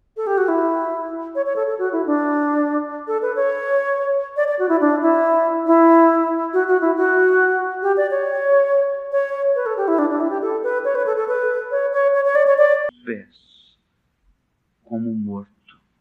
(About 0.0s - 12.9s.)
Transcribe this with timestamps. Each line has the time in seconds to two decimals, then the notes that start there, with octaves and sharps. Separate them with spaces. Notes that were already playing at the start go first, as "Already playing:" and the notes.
0.17 A4
0.27 G4
0.38 F#4
0.48 E4
1.35 C#5
1.46 C#5
1.56 A4
1.67 A4
1.79 F#4
1.92 E4
2.06 D4
3.08 A4
3.22 B4
3.36 C#5
4.37 D5
4.48 D5
4.59 F#4
4.69 E4
4.81 D4
5.02 E4
5.67 E4
6.53 F#4
6.67 F#4
6.81 E4
6.97 F#4
7.82 G4
7.97 D5
8.11 C#5
9.12 C#5
9.55 B4
9.66 A4
9.77 G4
9.88 E4
9.99 D4
10.10 D4
10.20 E4
10.30 G4
10.42 A4
10.63 B4
10.85 C#5
10.95 B4
11.06 A4
11.17 A4
11.28 B4
11.71 C#5
11.93 C#5
12.14 C#5
12.25 C#5
12.35 D5
12.47 C#5
12.58 D5